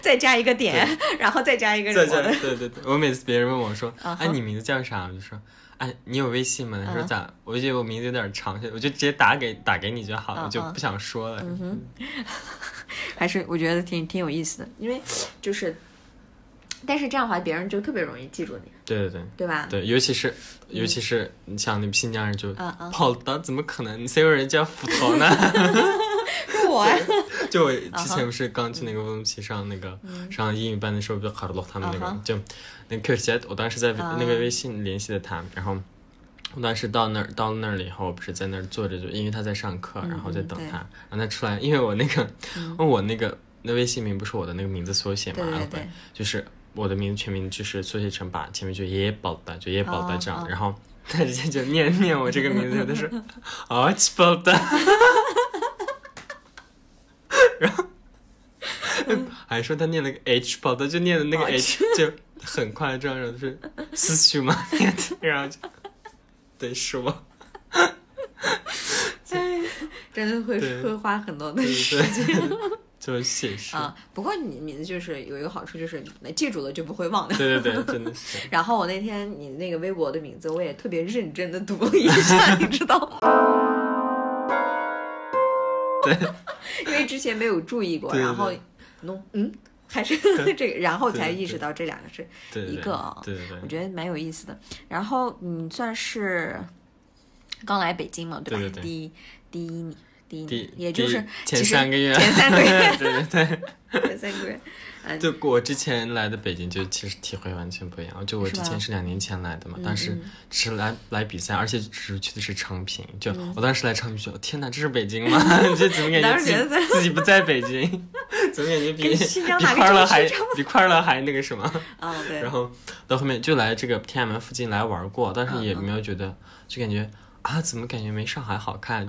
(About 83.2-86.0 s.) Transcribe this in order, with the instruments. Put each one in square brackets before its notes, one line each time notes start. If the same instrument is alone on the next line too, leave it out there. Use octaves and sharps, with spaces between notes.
[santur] A3 B3 C4 D#4
B4 C#5 F5 A#5
C5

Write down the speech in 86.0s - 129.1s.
对，因为之前没有注意过，然后对弄嗯。还是这个，然后才意识到这两个是一个啊，对对对我觉得蛮有意思的。然后你算是刚来北京嘛，对吧？第一第一年，第一年，也就是前三个月，前三个月， 对对对。前三个月，嗯，就我之前来的北京，就其实体会完全不一样。就我之前是两年前来的嘛，当时只是来来比赛，而且只是去的是昌平。就嗯我当时来昌平，就天哪，这是北京吗？就怎么感觉自己不在北京？怎么感觉比比快乐还比快乐还那个什么？啊，对，然后到后面就来这个天安门附近来玩过，但是嗯也没有觉得，就感觉啊，怎么感觉没上海好看？